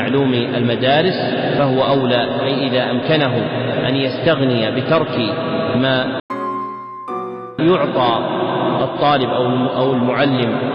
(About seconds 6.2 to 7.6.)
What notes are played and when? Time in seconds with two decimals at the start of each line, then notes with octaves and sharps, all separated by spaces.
6.30 B2 G#3 C#4 C6
7.08 A#2 F#3 B3 D6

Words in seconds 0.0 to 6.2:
معلوم المدارس فهو أولى أي إذا أمكنه أن يستغني بترك ما